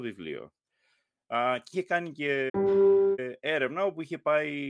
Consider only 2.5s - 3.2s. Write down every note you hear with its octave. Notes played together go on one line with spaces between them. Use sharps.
G3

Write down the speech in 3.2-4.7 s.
έρευνα όπου είχε πάει,